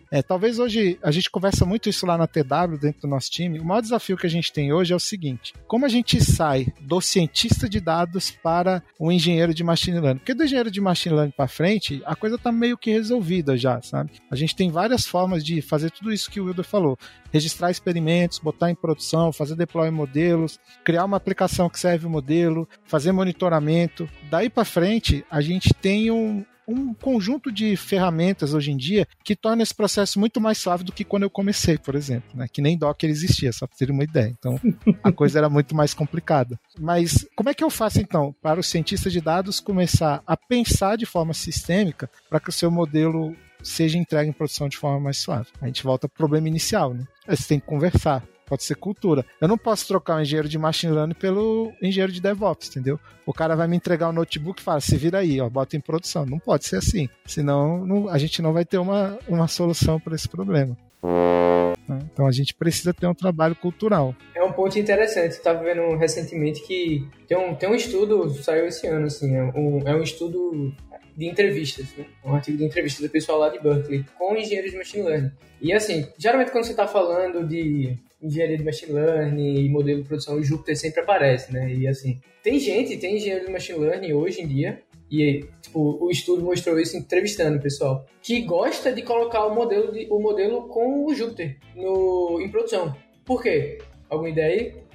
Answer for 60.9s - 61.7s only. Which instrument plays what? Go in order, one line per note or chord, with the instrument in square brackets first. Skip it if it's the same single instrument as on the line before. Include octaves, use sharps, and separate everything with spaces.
[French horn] F2